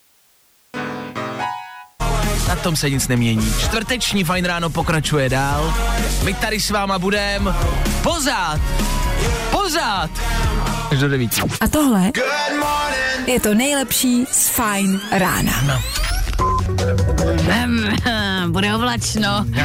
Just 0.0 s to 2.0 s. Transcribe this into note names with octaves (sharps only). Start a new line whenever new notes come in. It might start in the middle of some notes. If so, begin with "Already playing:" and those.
D2 G#2 D3 B3
A2 C3 D#5
F#5 G#5 A#5 B5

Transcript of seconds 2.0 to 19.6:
Na tom se nic nemění. Čtvrteční fajn ráno pokračuje dál. My tady s váma budem pozad. Pozad. Až do 9. A tohle je to nejlepší z Fajn rána. No. Bude oblačno,